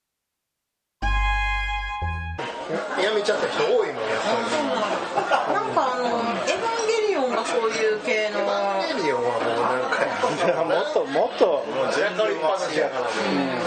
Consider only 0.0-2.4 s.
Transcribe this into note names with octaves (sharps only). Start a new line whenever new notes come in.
G1 G#5 C6
E2 G#5